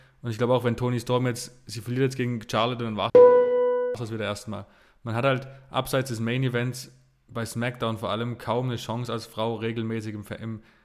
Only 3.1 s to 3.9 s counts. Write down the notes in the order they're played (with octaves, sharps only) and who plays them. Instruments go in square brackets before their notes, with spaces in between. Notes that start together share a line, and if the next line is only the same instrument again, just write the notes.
[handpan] B4